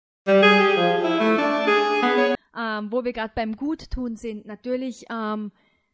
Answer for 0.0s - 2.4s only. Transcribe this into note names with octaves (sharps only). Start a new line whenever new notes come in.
G3
G#4
G4
F3
E4
A3
D4
G#4
B3
C#5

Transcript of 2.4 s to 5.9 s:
ähm, wo wir gerade beim Guttun sind, natürlich ähm,